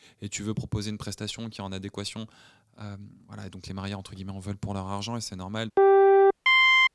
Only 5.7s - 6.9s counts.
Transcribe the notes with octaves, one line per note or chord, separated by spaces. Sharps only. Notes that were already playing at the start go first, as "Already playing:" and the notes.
G4
C6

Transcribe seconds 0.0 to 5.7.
et tu veux proposer une prestation qui est en adéquation. Euh, voilà, donc les mariés entre guillemets en veulent pour leur argent et c'est normal.